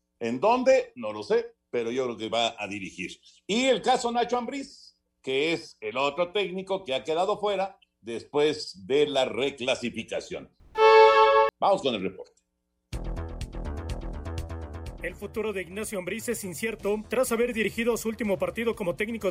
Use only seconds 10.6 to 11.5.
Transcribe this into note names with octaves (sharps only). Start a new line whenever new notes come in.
A4 C#5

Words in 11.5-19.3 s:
Vamos con el reporte. El futuro de Ignacio Ambriz es incierto tras haber dirigido su último partido como técnico